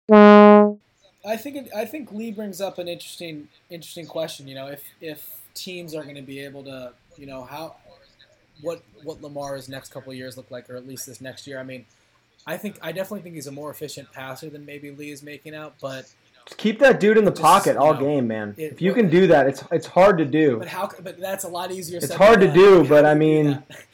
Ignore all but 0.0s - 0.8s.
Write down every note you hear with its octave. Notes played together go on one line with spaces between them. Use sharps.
G#3